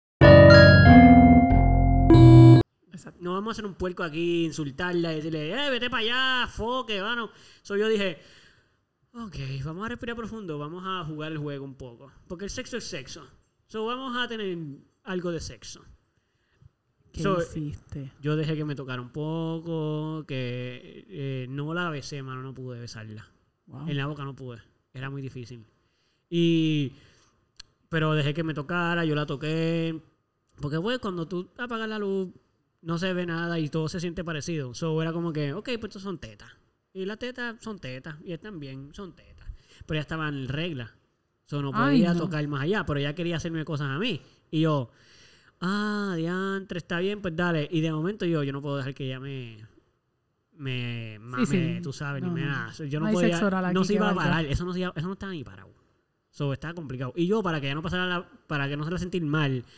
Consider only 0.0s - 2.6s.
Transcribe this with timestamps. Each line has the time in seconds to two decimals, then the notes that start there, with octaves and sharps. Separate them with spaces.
0.21 A1 F#2 C#3 E4 D5 D#5
0.50 F6 G#6
0.85 B1 E2 B3 C4 F5
1.50 F1
2.10 B2 E4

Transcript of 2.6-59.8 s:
Exacto. No vamos a hacer un puerco aquí, insultarla y decirle, eh, vete para allá, foque, vano. So yo dije, ok, vamos a respirar profundo, vamos a jugar el juego un poco. Porque el sexo es sexo. So vamos a tener algo de sexo. ¿Qué So, hiciste? Yo dejé que me tocara un poco, que eh, no la besé, mano, no pude besarla. Wow. En la boca no pude. Era muy difícil. Y. Pero dejé que me tocara, yo la toqué. Porque, pues, cuando tú apagas la luz, no se ve nada y todo se siente parecido. So, era como que, ok, pues estos son tetas. Y las tetas son tetas. Y estas también son tetas. Pero ya estaban en regla. So, no Ay, podía no. tocar más allá. Pero ella quería hacerme cosas a mí. Y yo, ah, diantre, está bien, pues dale. Y de momento yo, yo no puedo dejar que ella me. Me mame, sí. tú sabes, No, ni me no. nada. Yo no, podía. no se iba a parar. Eso no, se iba- eso no estaba ni parado. So, estaba complicado. Y yo, para que ella no pasara la- para que no se la sentir mal